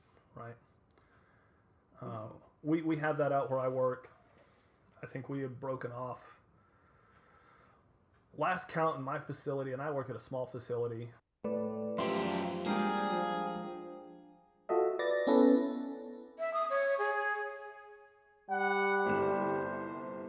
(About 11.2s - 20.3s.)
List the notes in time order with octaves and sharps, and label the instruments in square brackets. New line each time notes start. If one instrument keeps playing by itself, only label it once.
[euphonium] A2 [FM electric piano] A3 B4 D5
[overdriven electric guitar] F#2 G4 [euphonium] F3 [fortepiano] E5 C6
[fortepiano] G3 A#3 [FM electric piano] G#3 D4 G5 [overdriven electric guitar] G#4
[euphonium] F3
[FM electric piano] F4 F#4 A4 D#5 E5
B4 D5 A6 A#6
B3 C#4 E4 A4 B4
[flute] E5
D#6
C#5
G#4
[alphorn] G3 [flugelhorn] F#5
[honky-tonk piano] G1 C2 E7 [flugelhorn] C5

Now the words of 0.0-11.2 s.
right uh, we we have that out where I work. I think we had broken off. Last count in my facility, and I work at a small facility.